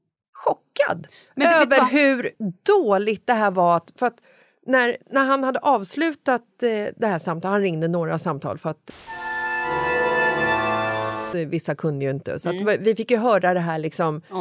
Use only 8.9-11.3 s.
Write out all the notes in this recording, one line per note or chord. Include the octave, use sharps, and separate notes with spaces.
B3 F4 A5
D2 E3 B5
A2 A3 D6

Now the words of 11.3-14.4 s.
eh, vissa kunde ju inte. Så att vi- fick ju höra det här liksom Mm.